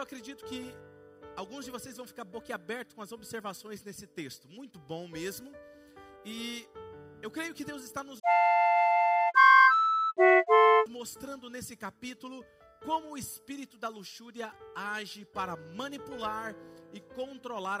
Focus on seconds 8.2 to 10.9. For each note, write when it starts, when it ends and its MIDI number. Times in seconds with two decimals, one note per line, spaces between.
8.26 9.29 77
8.26 9.29 81
9.35 9.68 84
9.35 9.68 85
9.35 9.68 91
9.69 10.09 88
10.17 10.39 66
10.17 10.39 76
10.49 10.80 69
10.49 10.80 77
10.49 10.80 84